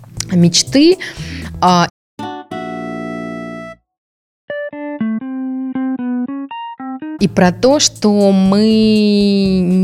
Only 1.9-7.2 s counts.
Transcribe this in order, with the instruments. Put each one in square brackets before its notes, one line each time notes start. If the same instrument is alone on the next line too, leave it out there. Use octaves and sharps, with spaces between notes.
[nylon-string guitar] D4 F#4
[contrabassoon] A#1 [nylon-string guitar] F#4 [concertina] E5
[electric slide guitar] D5
D4
A3
C4
C4
B3
C#4
A#5
C4
D#4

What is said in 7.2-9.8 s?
и про то, что мы,